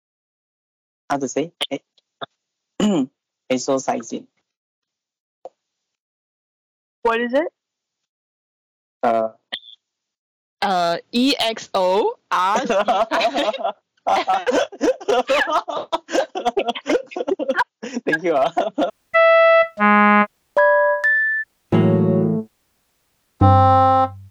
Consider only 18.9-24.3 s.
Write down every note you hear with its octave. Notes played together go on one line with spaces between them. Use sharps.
E5
G#3
D5 B5 G#6
A6
A2 E3 F#3 G#3 A#3
G2 C4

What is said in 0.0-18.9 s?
how to say E- exorcising. What is it? Uh, uh E X O R C Thank you.